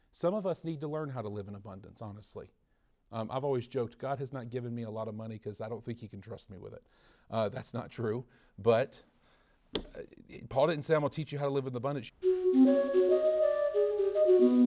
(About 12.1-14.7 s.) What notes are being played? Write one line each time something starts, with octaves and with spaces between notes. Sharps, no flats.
F#4
C4
C#5
F#4
D#5
D#5
D5
G#4
G4
D#5
F#4
B3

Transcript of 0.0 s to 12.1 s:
Some of us need to learn how to live in abundance, honestly. Um, I've always joked, God has not given me a lot of money because I don't think He can trust me with it. Uh, that's not true. But Paul didn't say, I'm going to teach you how to live with abundance.